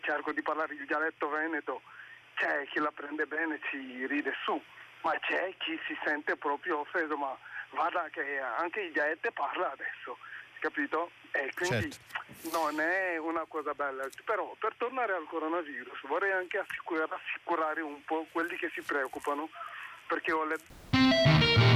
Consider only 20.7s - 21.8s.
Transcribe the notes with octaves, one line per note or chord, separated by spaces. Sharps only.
C4
E5
D#2 D#3
A#4
A#2 G4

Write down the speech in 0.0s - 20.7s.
cerco di parlare il dialetto veneto c'è chi la prende bene, ci ride su, ma c'è chi si sente proprio offeso, ma guarda che anche il dialetto parla adesso, capito? E quindi Certo. non è una cosa bella. Però per tornare al coronavirus vorrei anche assicurare, rassicurare un po' quelli che si preoccupano, perché ho letto